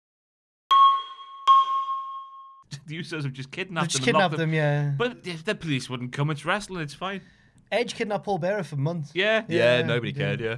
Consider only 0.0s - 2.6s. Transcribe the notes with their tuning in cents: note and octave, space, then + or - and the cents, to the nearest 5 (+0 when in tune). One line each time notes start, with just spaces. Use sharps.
C#6 -25
C#6 -45